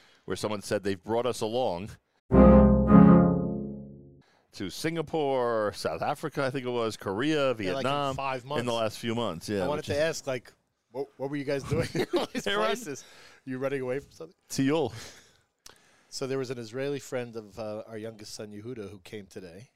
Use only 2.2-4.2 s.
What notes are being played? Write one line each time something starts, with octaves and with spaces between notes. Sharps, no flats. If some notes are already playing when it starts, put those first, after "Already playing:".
C2 C3 F3 G#3 C4
F2 C#3 F3 G#3